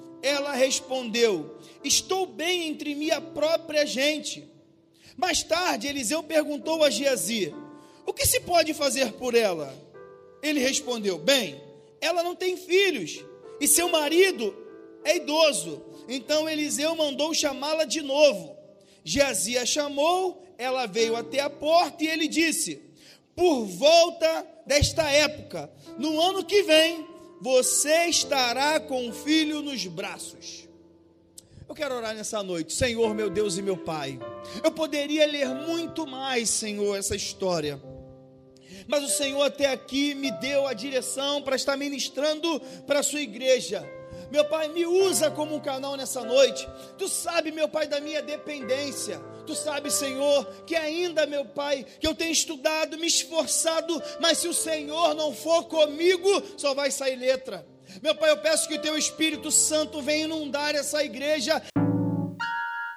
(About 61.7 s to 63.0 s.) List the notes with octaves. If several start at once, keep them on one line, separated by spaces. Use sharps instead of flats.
A2 E3 F#3 C#4 D4
A#5 F6 F#6 G#6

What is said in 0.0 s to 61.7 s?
Ela respondeu: Estou bem entre minha própria gente. Mais tarde, Eliseu perguntou a Geazi: O que se pode fazer por ela? Ele respondeu: Bem, ela não tem filhos e seu marido é idoso. Então Eliseu mandou chamá-la de novo. Geazi a chamou, ela veio até a porta e ele disse: Por volta desta época, no ano que vem, você estará com um filho nos braços. Eu quero orar nessa noite, Senhor, meu Deus e meu Pai. Eu poderia ler muito mais, Senhor, essa história. Mas o Senhor até aqui me deu a direção para estar ministrando para a sua igreja. Meu Pai, me usa como um canal nessa noite. Tu sabe, meu Pai, da minha dependência. Tu sabe, Senhor, que ainda, meu Pai, que eu tenho estudado, me esforçado, mas se o Senhor não for comigo, só vai sair letra. Meu Pai, eu peço que o Teu Espírito Santo venha inundar essa igreja